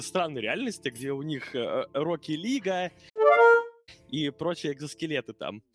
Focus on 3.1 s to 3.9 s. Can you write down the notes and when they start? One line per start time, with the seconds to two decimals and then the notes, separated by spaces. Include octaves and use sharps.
3.18 A4
3.24 D5
3.30 F5
3.36 A#4